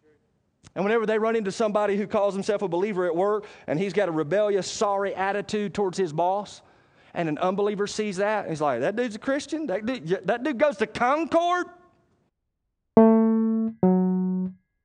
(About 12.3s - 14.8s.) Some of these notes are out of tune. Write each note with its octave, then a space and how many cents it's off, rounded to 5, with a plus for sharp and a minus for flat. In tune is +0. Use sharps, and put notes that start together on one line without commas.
A3 +25
F#3 -5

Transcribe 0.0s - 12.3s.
And whenever they run into somebody who calls himself a believer at work and he's got a rebellious, sorry attitude towards his boss, and an unbeliever sees that, and he's like, that dude's a Christian? That dude, that dude goes to Concord?